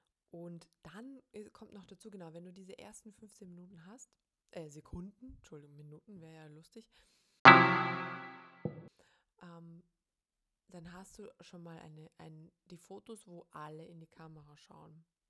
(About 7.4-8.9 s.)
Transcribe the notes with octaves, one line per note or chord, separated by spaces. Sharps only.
C3 F3 F#3 E4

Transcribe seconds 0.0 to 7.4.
Und dann äh, kommt noch dazu, genau, wenn du diese ersten 15 Minuten hast, äh, Sekunden, Entschuldigung, Minuten wäre ja lustig,